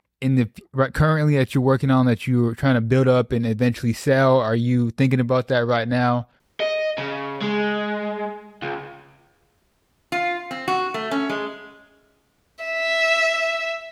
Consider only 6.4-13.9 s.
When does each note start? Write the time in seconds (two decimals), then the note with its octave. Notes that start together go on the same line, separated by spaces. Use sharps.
6.60 D#5
6.98 C#3
7.41 G#3
8.62 C#2
10.12 F4
10.51 C4
10.68 F#4
10.94 A3
11.11 C#4
11.29 G#3
12.64 E5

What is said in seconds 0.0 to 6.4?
in the right, currently that you're working on that you're trying to build up and eventually sell? Are you thinking about that right now?